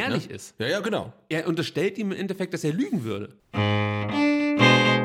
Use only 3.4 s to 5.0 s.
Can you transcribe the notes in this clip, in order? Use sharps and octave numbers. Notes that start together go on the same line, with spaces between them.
G#2
D4
B2 G#3 C5